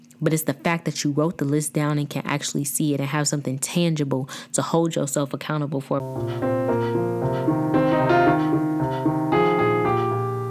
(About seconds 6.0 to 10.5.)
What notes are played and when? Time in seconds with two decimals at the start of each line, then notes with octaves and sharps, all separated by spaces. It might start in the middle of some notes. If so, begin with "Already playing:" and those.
Already playing: C3
6.16 A#2
6.42 A#2 C4
6.68 A#2 A#3
6.95 F3
7.22 C3
7.48 D#3
7.74 D#3 C4
7.92 D#4
8.00 C3
8.09 F4
8.27 D#3
8.53 D#3
8.80 C3
9.05 D#3
9.32 F3 G#4
9.58 A#2 G#4
9.85 A#2 G4
10.11 A#2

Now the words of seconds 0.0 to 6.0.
but it's the fact that you wrote the list down and can actually see it and have something tangible to hold yourself accountable for.